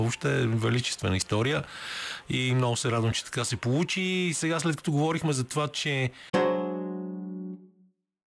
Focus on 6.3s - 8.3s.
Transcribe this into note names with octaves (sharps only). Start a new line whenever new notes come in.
F#3 G#3 D4 F#4 C5